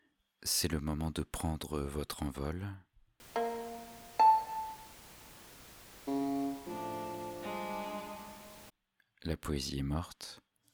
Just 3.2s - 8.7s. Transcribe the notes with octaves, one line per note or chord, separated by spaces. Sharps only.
A#3
A5
C#3
A2 F3 D4
G3 G#3 D4